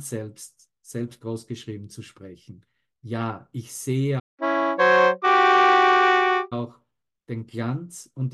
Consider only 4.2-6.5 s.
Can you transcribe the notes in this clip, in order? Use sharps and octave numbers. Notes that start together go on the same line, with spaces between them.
C#4 E4
F#3 C5 C#5
F#4 G4 D6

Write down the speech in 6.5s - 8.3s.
auch den Glanz und